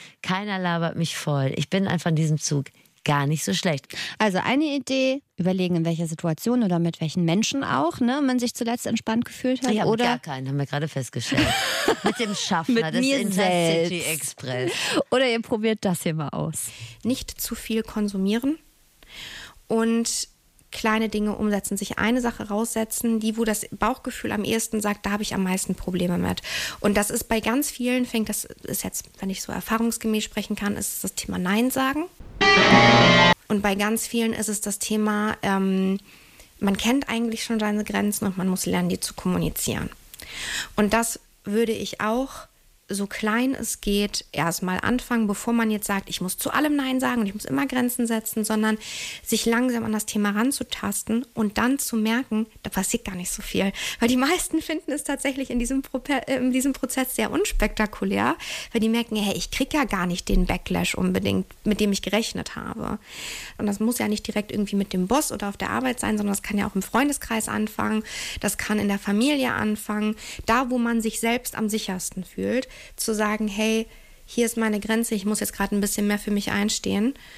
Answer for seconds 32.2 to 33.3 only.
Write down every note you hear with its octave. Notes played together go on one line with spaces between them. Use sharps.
G4 G#4
A#2 F#3 D5 E5
B1 A#2
B3
F3
A5 B5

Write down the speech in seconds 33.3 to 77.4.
Und bei ganz vielen ist es das Thema, ähm, man kennt eigentlich schon seine Grenzen und man muss lernen, die zu kommunizieren. Und das würde ich auch so klein es geht, erstmal anfangen, bevor man jetzt sagt, ich muss zu allem Nein sagen und ich muss immer Grenzen setzen, sondern sich langsam an das Thema ranzutasten und dann zu merken, da passiert gar nicht so viel. Weil die meisten finden es tatsächlich in diesem, Prope äh, in diesem Prozess sehr unspektakulär, weil die merken, hey, ich kriege ja gar nicht den Backlash unbedingt, mit dem ich gerechnet habe. Und das muss ja nicht direkt irgendwie mit dem Boss oder auf der Arbeit sein, sondern das kann ja auch im Freundeskreis anfangen, das kann in der Familie anfangen, da wo man sich selbst am sichersten fühlt, zu sagen, hey, hier ist meine Grenze, ich muss jetzt gerade ein bisschen mehr für mich einstehen.